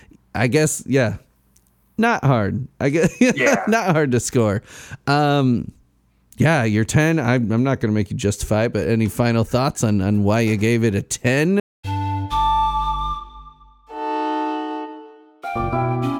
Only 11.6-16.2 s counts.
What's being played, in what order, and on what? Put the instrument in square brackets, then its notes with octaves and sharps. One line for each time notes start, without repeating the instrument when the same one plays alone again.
[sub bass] G2 [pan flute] D4
[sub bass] G1 [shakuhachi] A5 [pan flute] D6
[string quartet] D#4 F#4 A4
[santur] F5 [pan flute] G5
[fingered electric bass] F#1 A#2 [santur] D5 D6
[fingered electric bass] B2 [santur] E4 D6
[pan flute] C#4